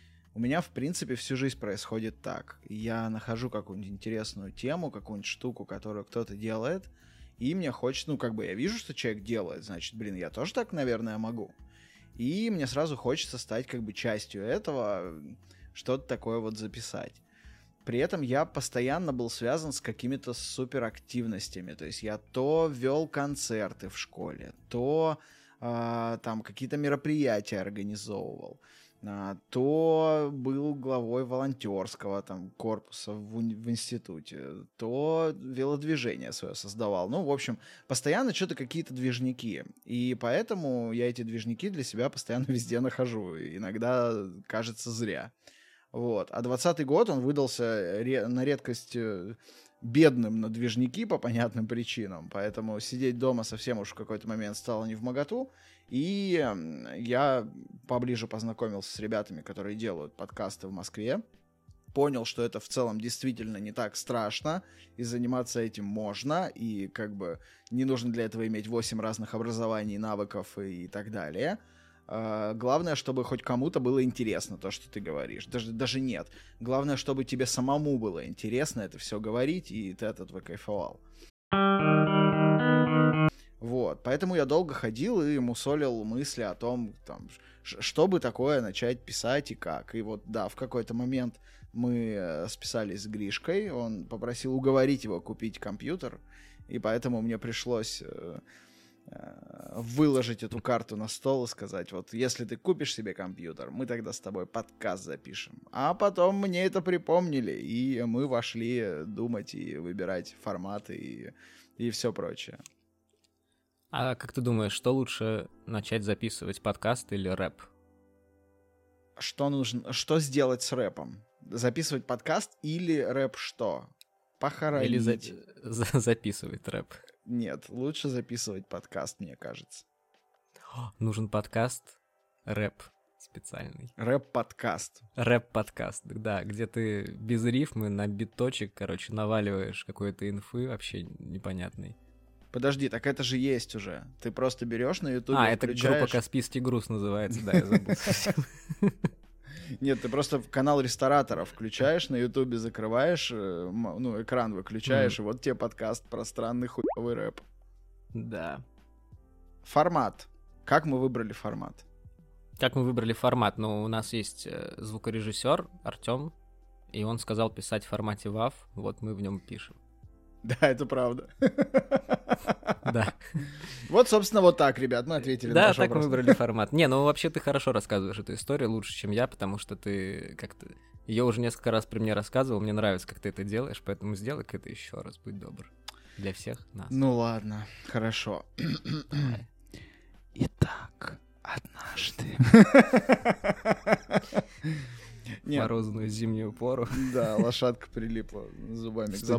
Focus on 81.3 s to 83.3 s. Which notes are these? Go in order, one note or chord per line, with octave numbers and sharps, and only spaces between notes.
G3
D#3
G3
D#3
B3
D#3
D#3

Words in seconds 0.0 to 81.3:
У меня, в принципе, всю жизнь происходит так. Я нахожу какую-нибудь интересную тему, какую-нибудь штуку, которую кто-то делает, и мне хочется, ну, как бы я вижу, что человек делает, значит, блин, я тоже так, наверное, могу. И мне сразу хочется стать как бы частью этого, что-то такое вот записать. При этом я постоянно был связан с какими-то суперактивностями. То есть я то вел концерты в школе, то а, там какие-то мероприятия организовывал, а, то был главой волонтерского там корпуса в, в институте, то велодвижение свое создавал. Ну, в общем, постоянно что-то какие-то движники. И поэтому я эти движники для себя постоянно везде нахожу. Иногда кажется зря. Вот. А 20 год он выдался ре- на редкость э, бедным на движники по понятным причинам. Поэтому сидеть дома совсем уж в какой-то момент стало не в моготу. И м, я поближе познакомился с ребятами, которые делают подкасты в Москве. Понял, что это в целом действительно не так страшно, и заниматься этим можно, и как бы не нужно для этого иметь 8 разных образований, навыков и так далее. А, Главное, чтобы хоть кому-то было интересно то, что ты говоришь. Даже, даже нет. Главное, чтобы тебе самому было интересно это все говорить, и ты от этого кайфовал.